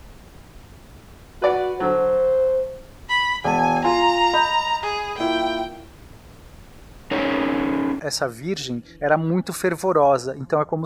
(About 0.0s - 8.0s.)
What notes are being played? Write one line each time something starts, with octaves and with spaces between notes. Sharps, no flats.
F#4 B4 D5 F#5
D3 F#3 C5
B5
E1 G#5 A5
F4 G#5 A#5 C6
D#5 B5 G6
G#4
A#3 E4 F4 G5
C#4 D#4 G#4 A#4 C#5